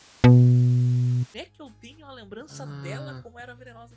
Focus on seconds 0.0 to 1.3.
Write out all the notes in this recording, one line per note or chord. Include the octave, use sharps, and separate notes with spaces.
B2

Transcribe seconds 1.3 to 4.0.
é que eu tenho a lembrança Ah. dela como era venenosa na